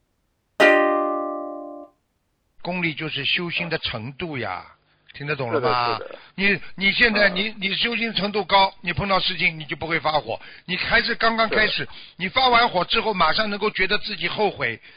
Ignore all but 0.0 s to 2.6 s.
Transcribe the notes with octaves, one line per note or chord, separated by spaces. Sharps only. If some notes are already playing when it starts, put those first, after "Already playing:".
D4 F4 G4 D#5